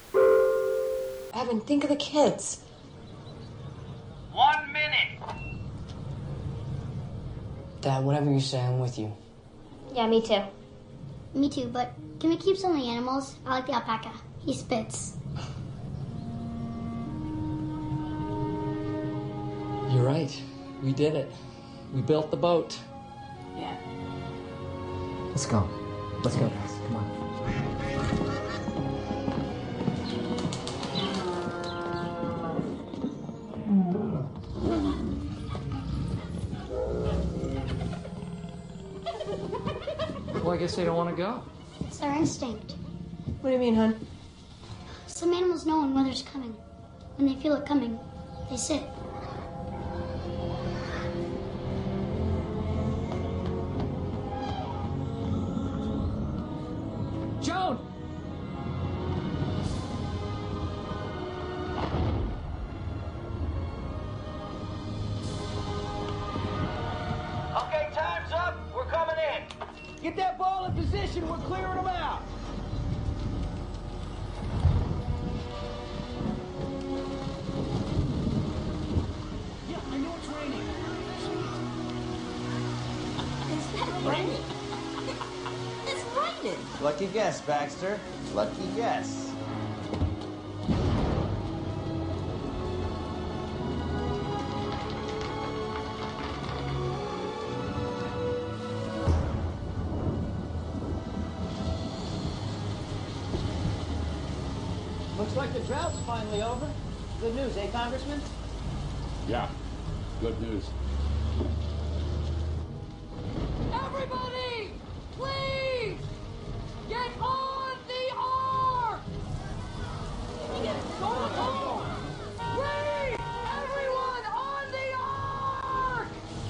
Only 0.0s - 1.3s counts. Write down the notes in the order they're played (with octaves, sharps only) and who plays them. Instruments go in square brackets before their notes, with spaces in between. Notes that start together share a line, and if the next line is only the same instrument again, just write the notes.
[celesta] G4 A4 C5